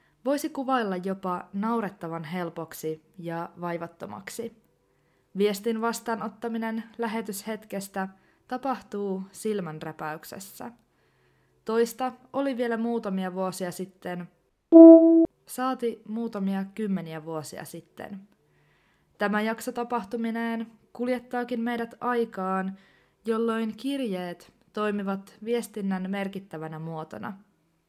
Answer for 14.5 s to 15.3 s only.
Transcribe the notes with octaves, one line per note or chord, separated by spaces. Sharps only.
E4